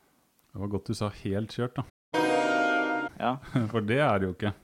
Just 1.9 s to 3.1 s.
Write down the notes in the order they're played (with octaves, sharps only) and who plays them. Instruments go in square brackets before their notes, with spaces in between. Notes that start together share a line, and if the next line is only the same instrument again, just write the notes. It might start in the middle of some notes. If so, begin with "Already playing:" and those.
[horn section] C3 D4 F5 [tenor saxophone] A#3 [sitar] D#4 [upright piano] F#4 B4 D#5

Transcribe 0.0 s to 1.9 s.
Det var godt du sa helt kjørt, da.